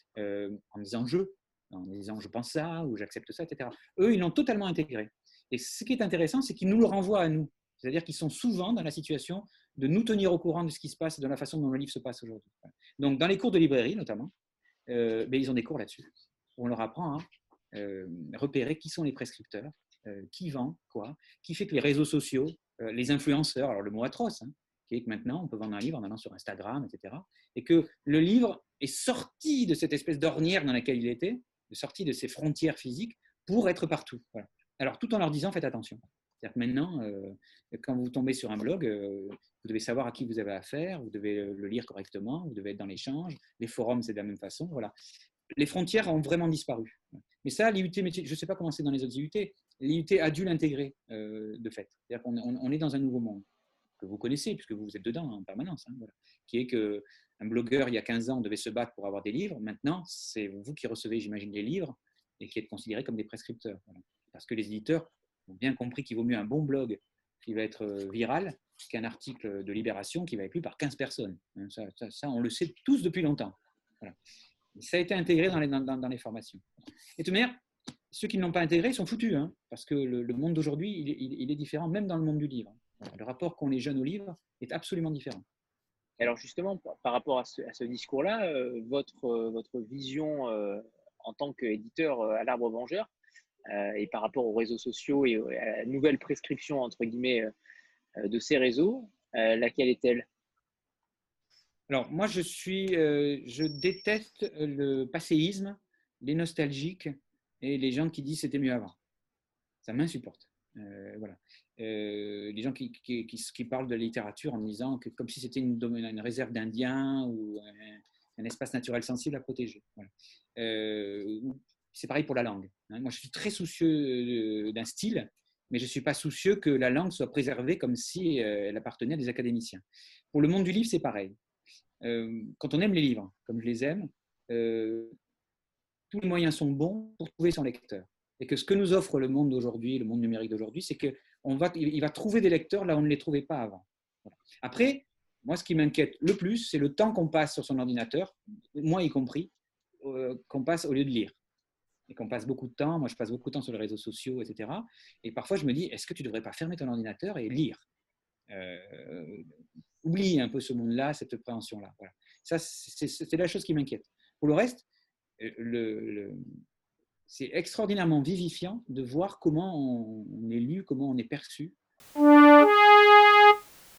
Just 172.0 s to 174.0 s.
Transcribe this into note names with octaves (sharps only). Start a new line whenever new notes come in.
D4
G#4